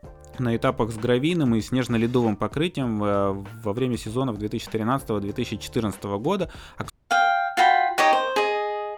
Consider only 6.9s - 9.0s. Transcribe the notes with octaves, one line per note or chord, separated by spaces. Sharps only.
F5 G5
F4 F#4 G5 B5
D#4 G4 C#5 D#5
C5
G#4 D#5